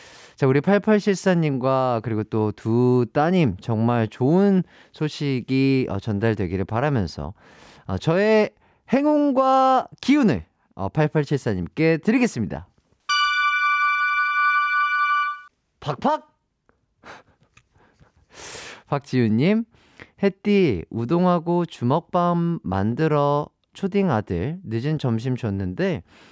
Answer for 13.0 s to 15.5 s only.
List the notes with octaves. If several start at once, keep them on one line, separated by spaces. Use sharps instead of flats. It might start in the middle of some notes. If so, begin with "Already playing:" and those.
D6 F#6